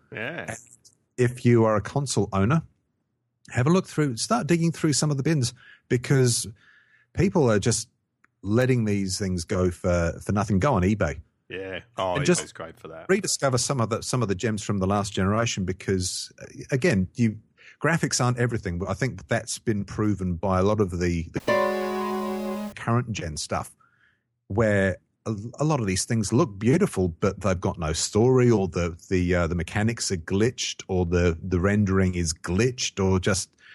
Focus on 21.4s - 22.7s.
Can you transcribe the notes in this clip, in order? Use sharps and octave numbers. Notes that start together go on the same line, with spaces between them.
G#3 F#4 C#5 D5 B5 C6